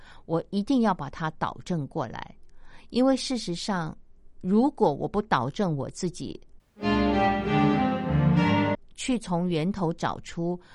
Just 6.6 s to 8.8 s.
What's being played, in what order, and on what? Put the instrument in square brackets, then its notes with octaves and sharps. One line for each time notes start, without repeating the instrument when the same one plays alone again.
[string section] C2 A#2 G#3 D4 F4
A#1 G#2 G3 G4
D#2 D3 G#3 D4 G4
G2 F3 C4
D#2 D3 F3 A#3
G#2 D#3 G3 D4 A#4